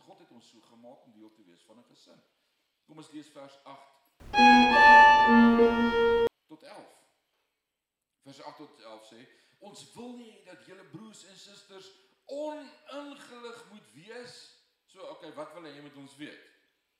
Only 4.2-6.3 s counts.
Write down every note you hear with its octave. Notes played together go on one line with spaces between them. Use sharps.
B3 G#5
D5 A5
A#3
A#4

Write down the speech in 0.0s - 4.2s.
God het ons so gemaak om deel te wees van 'n gesin. Kom ons lees vers 8